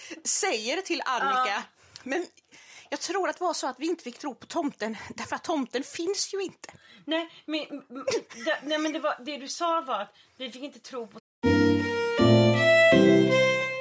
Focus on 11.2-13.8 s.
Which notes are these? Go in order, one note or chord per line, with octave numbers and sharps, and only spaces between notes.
G2 E3 A#3 A#4
A#4
A#2 A3 C4 F4 D5
E5
C3 E3 G3 C4 G4 C5
C5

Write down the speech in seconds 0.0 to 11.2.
säger till Annika, men jag tror att det var så att vi inte fick tro på tomten därför att tomten finns ju inte. Nej, men, det, nej, men det, var, det du sa var att vi fick inte tro på